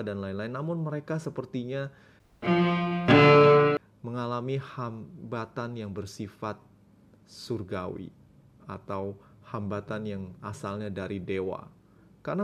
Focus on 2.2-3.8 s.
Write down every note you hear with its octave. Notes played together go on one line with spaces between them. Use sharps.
F3
D3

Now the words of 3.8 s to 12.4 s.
mengalami hambatan yang bersifat surgawi atau hambatan yang asalnya dari dewa karena